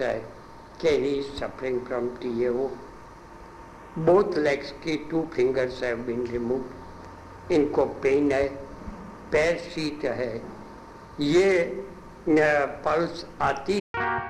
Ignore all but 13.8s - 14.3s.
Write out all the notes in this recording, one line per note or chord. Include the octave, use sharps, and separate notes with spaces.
A#3 F#4 G4 A#4